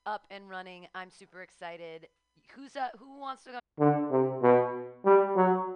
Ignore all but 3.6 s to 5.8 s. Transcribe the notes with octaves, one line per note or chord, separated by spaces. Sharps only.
D3
C3
B2
G3
F#3